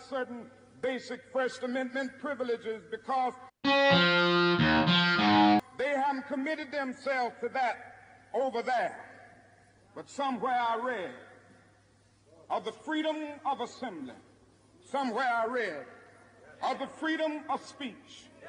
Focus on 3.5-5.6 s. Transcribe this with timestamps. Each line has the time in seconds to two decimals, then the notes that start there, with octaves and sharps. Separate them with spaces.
3.65 C#4
3.91 F3
4.59 D#2
4.87 F3
5.19 G#2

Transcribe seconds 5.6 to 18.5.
they haven't committed themselves to that over there. But somewhere I read of the freedom of assembly. Somewhere I read of the freedom of speech.